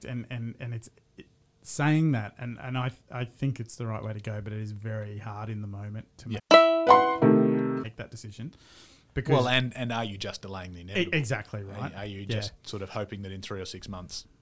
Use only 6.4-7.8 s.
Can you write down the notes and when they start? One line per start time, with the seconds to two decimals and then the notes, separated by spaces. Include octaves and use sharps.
6.51 E4 E5
6.87 B4 F#5 C6
7.22 C3 D#3 A3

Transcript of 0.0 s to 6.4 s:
And, and, and it's it, saying that, and, and I, I think it's the right way to go, but it is very hard in the moment to Yeah.